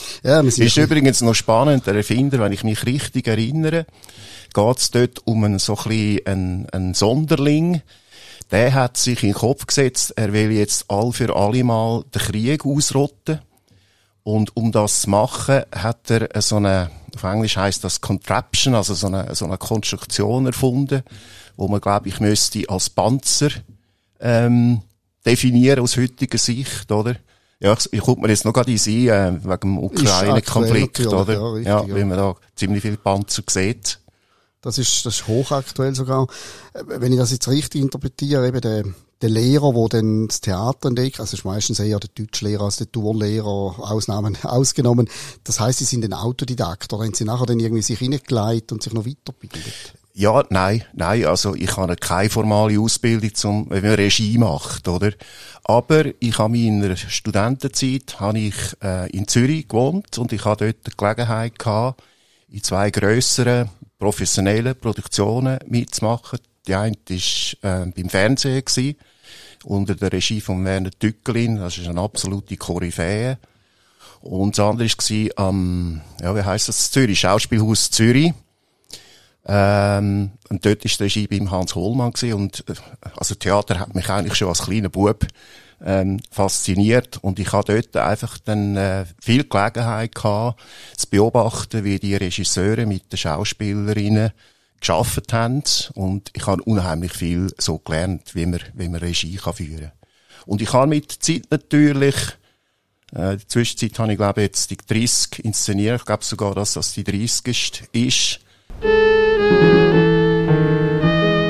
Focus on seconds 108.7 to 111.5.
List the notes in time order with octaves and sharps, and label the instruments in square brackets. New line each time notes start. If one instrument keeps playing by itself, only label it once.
[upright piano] G#3 [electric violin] A4
[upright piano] G#3 [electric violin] G#4
[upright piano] F#3
E3
F#3
[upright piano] E3 [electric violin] A4
[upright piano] D#3 [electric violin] A4
[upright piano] E3 [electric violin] D#5
[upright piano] G#3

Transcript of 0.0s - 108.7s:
Ja, ist übrigens noch spannend, der Erfinder, wenn ich mich richtig erinnere, geht es dort um einen, so ein einen, einen Sonderling, der hat sich in den Kopf gesetzt, er will jetzt all für alle Mal den Krieg ausrotten. Und um das zu machen, hat er so eine, auf Englisch heißt das Contraption, also so eine, so eine Konstruktion erfunden, wo man, glaube ich, müsste als Panzer ähm, definieren aus heutiger Sicht, oder? Ja, ich, ich gucke mir jetzt noch gerade in sie, äh, wegen dem Ukraine-Konflikt, oder? Ja, richtig, ja, weil man da ziemlich viele Panzer sieht. Das ist, das ist hochaktuell sogar. Äh, wenn ich das jetzt richtig interpretiere, eben der, der Lehrer, der dann das Theater entdeckt, also ist meistens eher der Deutschlehrer als der Turnlehrer, Ausnahmen ausgenommen. Das heißt, sie sind ein Autodidakt oder haben sie nachher dann irgendwie sich hineingeleitet und sich noch weiterbildet? Ja, nein, nein, also ich habe keine formale Ausbildung zum, wenn man Regie macht, oder? Aber ich habe in meiner Studentenzeit, habe ich äh, in Zürich gewohnt und ich habe dort die Gelegenheit gehabt, in zwei grösseren professionellen Produktionen mitzumachen. Die eine war äh, beim Fernsehen, gewesen, unter der Regie von Werner Tückelin, das ist eine absolute Koryphäe. Und das andere war am, ja, wie heisst das, Zürich, Schauspielhaus Zürich. Ähm, und dort war die Regie beim Hans Hohlmann gewesen. und, äh, also Theater hat mich eigentlich schon als kleiner Bub ähm, fasziniert und ich habe dort einfach dann äh, viel Gelegenheit gehabt, zu beobachten, wie die Regisseure mit den Schauspielerinnen geschafft haben und ich habe unheimlich viel so gelernt, wie man, wie man Regie kann führen Und ich habe mit der Zeit natürlich äh, in der Zwischenzeit habe ich, glaube jetzt die 30 inszeniert. Ich glaube sogar, dass das die 30. ist.